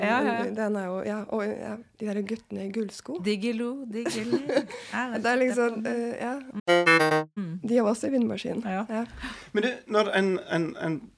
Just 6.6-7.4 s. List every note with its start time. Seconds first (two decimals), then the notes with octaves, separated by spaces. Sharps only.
6.68 F3
6.86 E3
6.99 D#3
7.11 D#3